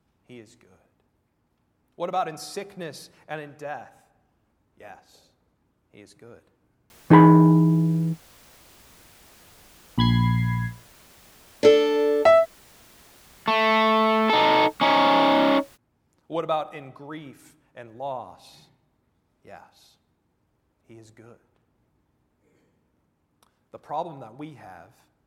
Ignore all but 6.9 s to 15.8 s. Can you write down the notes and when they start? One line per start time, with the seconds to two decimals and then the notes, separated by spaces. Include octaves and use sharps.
7.10 E3 D#4 G#4 A#5 B5
9.98 A#1 B5 G#6 C7
11.63 D4 A4
12.25 E5
13.48 A3
14.30 D#4 A4
14.81 C#4 D#4